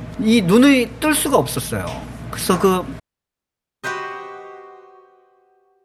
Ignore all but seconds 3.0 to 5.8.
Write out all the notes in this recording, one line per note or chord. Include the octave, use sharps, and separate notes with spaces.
F#4 G4 B4 C5 D#5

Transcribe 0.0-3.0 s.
이 눈을 뜰 수가 없었어요. 그래서 그